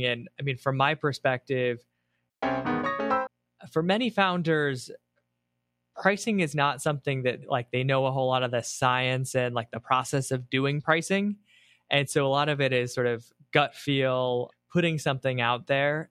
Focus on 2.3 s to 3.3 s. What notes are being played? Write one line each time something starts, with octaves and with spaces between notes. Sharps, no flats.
C2 C4 C#4 C#5 G5
E2 G#2 D#3 B3
C#5 C#6 D#6 A#6
A3 C#4
C5 G5 B5 E6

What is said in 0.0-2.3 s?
And I mean, from my perspective,